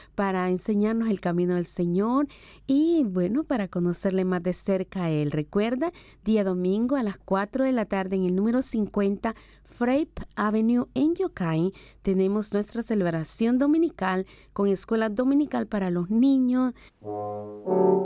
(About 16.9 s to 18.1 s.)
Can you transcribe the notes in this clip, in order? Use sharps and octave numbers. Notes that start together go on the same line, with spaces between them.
G#2
D3 F#3 A3 B3 G4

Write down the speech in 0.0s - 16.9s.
para enseñarnos el camino del Señor y bueno, para conocerle más de cerca a Él. Recuerda, día domingo a las 4 de la tarde en el número 50 Frape Avenue en Yokai tenemos nuestra celebración dominical con escuela dominical para los niños,